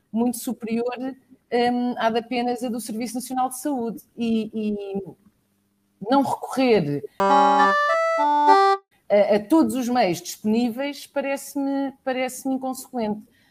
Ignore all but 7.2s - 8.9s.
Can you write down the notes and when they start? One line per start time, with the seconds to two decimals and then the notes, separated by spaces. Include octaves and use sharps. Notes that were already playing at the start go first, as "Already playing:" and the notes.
Already playing: G3
7.29 C#4
7.59 D5
7.89 E5
8.18 D4
8.48 G4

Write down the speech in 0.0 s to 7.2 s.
muito superior um, à de apenas a do Serviço Nacional de Saúde. E, e não recorrer